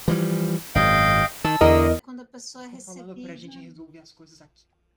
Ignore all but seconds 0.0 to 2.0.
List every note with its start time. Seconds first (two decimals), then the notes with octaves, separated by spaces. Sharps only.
0.08 E3 F3 G3
0.75 G#1 F#2 D#5 F5 G5
1.44 D#3 A5 E6
1.61 E2 D3 A#4 D#5